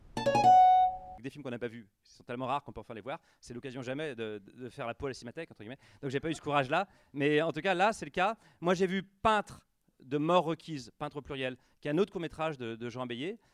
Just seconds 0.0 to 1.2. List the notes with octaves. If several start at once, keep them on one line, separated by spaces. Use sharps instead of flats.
A5
C#5
G#5
F#5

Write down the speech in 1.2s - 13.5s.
que des films qu'on n'a pas vus. Ils sont tellement rares qu'on peut enfin les voir. C'est l'occasion jamais de, faire la peau à la cinémathèque, entre guillemets. Donc j'ai pas eu ce courage-là. Mais en tout cas, là, c'est le cas. Moi, j'ai vu Peintre de mort requise, Peintre au pluriel, qui est un autre court-métrage de, de Jean Bélier